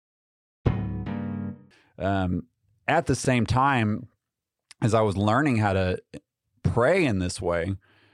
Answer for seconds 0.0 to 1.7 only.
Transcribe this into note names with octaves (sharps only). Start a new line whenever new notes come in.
C#2 G#2 F#3 B3
G2 C#3 A#3